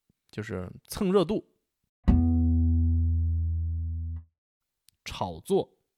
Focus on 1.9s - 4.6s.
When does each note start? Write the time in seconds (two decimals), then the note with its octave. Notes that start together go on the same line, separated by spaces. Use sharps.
2.08 E2 B3